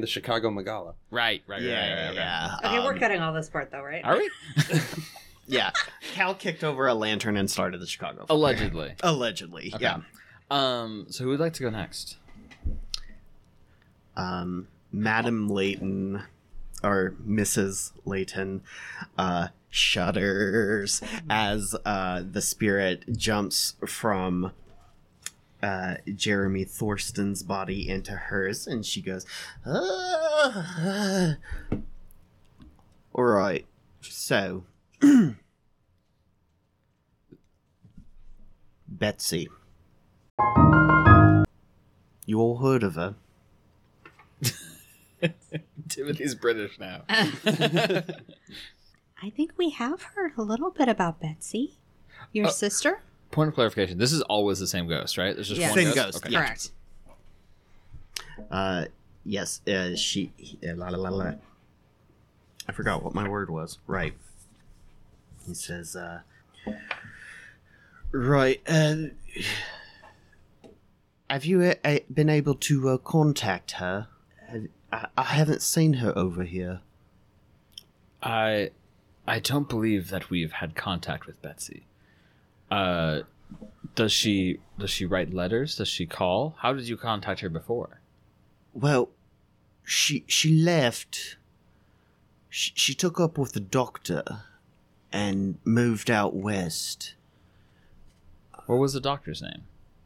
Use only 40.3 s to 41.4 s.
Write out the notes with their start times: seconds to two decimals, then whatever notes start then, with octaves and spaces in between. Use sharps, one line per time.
40.39 G#5 C6
40.56 C2 C3 D#3 A#5 D#6
40.72 C6 F6
40.89 C6 F6
41.05 G#1 G#2 D#3 D#6 G#6